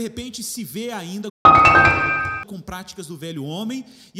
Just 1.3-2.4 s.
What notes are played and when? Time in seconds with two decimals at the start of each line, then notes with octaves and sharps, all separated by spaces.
1.45 D#6
1.55 C#7
1.65 E7
1.75 G6
1.85 D7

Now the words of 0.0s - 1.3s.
repente se vê ainda